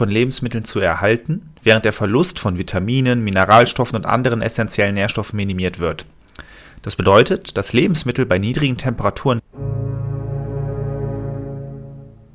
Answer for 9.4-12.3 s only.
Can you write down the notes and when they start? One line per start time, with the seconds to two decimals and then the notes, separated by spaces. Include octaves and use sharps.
9.51 A1 C#3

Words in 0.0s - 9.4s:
von Lebensmitteln zu erhalten, während der Verlust von Vitaminen, Mineralstoffen und anderen essentiellen Nährstoffen minimiert wird. Das bedeutet, dass Lebensmittel bei niedrigen Temperaturen